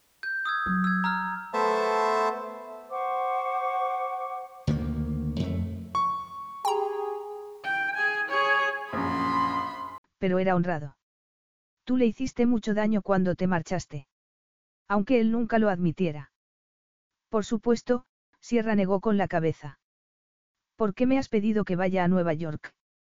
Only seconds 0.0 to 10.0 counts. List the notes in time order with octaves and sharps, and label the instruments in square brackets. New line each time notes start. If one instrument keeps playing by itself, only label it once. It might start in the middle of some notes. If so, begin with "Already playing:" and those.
[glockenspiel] G6
D#6 E6 G#6
[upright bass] F#3
[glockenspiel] E6 G#6
A#5 E6 F6
[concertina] A3 B3 C5 E5 A5
[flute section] C5 F#5 C#6 D6
[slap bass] D2 D#3 G3 A#3
F2 A3
[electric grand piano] C#6
[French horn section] G4 G#4 [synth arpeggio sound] G5 A#5
[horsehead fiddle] G5
G#4 G#5
G#4 C#5
[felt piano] A#1 F#2 [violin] B5 C6